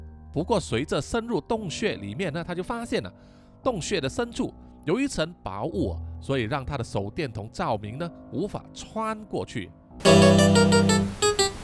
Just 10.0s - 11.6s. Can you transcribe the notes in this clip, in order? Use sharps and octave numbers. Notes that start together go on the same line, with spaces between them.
G2 E3 G3 C#5
C#5
D5
A#4
A#4
A4
G#4
G4